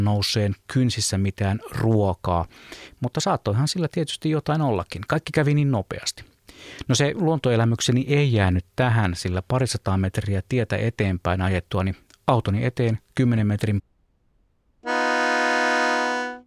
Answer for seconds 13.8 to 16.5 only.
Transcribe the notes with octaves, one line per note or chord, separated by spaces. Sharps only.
B3 D#4 F4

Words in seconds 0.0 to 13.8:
nouseen kynsissä mitään ruokaa, mutta saattoihan sillä tietysti jotain ollakin. Kaikki kävi niin nopeasti. No se luontoelämykseni ei jäänyt tähän, sillä parisataa metriä tietä eteenpäin ajettuani autoni eteen 10 metrin